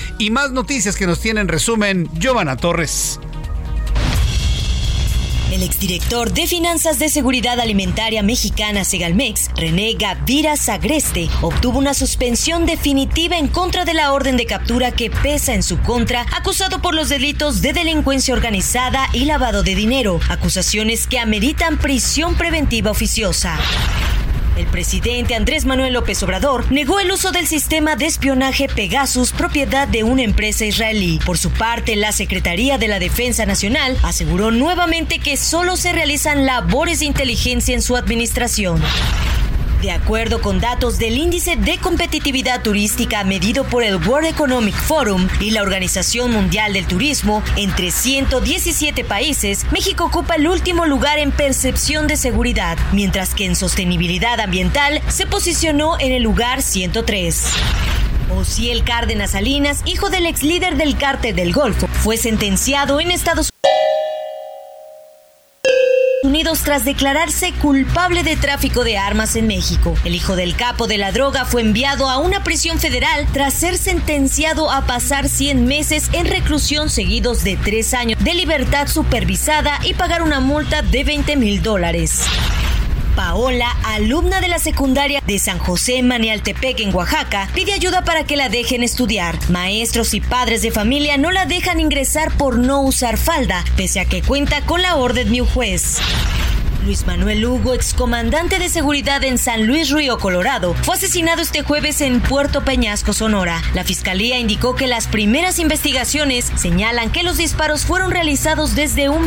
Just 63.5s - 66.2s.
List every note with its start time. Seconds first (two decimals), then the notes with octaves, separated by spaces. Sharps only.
63.64 C#5 D#5 F#5 G5
65.65 B4 C5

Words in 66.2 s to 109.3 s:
Unidos tras declararse culpable de tráfico de armas en México. El hijo del capo de la droga fue enviado a una prisión federal tras ser sentenciado a pasar 100 meses en reclusión seguidos de tres años de libertad supervisada y pagar una multa de 20 mil dólares. Paola, alumna de la secundaria de San José Manialtepec en Oaxaca, pide ayuda para que la dejen estudiar. Maestros y padres de familia no la dejan ingresar por no usar falda, pese a que cuenta con la orden de un juez. Luis Manuel Hugo, excomandante de seguridad en San Luis Río, Colorado, fue asesinado este jueves en Puerto Peñasco, Sonora. La fiscalía indicó que las primeras investigaciones señalan que los disparos fueron realizados desde un